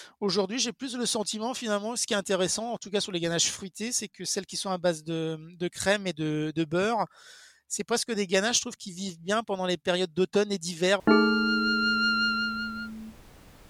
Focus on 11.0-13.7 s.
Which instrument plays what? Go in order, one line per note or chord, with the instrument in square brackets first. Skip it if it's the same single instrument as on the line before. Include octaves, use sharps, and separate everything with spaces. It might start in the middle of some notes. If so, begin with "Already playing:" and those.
[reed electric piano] A3 [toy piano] D#4 G#4 [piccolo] F6